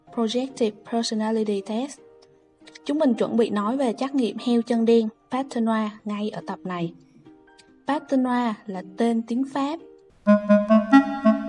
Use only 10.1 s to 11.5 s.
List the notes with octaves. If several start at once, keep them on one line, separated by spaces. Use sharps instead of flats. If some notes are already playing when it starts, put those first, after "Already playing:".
G#3
G#3
A3
C#4
A3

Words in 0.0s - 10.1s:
Projective Personality Test. Chúng mình chuẩn bị nói về trắc nghiệm heo chân đen Paternoa ngay ở tập này. Paternoa là tên tiếng Pháp,